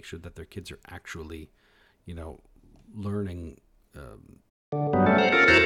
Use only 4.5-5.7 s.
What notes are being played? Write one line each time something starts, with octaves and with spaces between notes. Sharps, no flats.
D3
G2 F#3 G3 B3
G3 A3 C#4 A4
C5 F#5 A#5
C#4 F4 A4 A#4
E2 E4 F#4 A4 C5 A#5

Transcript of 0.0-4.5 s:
sure that their kids are actually, you know, learning, um,